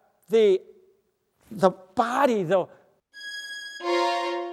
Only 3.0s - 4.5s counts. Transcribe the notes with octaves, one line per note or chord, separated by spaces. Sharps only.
G#6
F4 C5 C#5 A#5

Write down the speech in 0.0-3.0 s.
the, the body, the,